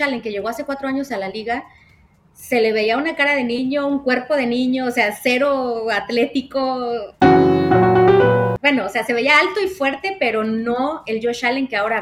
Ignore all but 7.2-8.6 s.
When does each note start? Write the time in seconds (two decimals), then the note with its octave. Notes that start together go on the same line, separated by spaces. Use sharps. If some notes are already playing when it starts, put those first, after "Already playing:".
7.21 F#2 C#3 E3 F#4
7.71 A#2 F#4
7.75 F#3
7.83 F#4
7.95 F#4
8.08 G4
8.20 A#2 F#3 B4